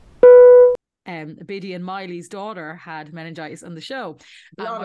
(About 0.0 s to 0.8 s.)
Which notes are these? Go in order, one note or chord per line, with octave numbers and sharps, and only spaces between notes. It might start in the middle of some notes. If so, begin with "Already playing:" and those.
B4